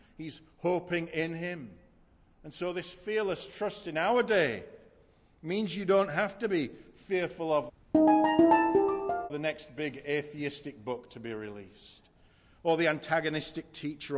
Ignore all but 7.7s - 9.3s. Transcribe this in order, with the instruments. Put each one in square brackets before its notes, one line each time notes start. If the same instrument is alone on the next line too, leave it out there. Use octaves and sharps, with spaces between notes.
[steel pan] D#4
G#5
A#5
E4
A5
G4
D6
F5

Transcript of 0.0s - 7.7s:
he's hoping in him. And so, this fearless trust in our day means you don't have to be fearful of